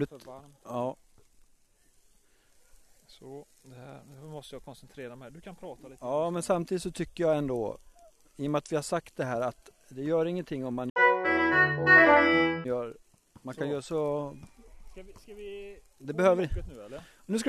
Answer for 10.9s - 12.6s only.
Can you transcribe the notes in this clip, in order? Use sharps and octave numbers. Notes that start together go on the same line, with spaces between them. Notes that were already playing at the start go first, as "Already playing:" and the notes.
F#3 B4
E2 E4
E4
D3 F#4
E2
F#4
E4
E2 D4
E4
E3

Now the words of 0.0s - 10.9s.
du, för varmt. Ja. Så, det här, nu måste jag koncentrera mig. Du kan prata lite. Ja, men samtidigt så tycker jag ändå, i och med att vi har sagt det här, att det gör ingenting om man